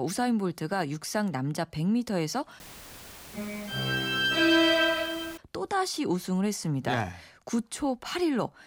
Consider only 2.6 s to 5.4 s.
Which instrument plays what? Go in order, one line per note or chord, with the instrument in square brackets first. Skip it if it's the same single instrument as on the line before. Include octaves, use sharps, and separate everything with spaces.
[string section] G#3
[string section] C2 [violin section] E6 G6
[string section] E4 D#5 E5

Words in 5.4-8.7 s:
또다시 우승을 했습니다. 네. 9초 81로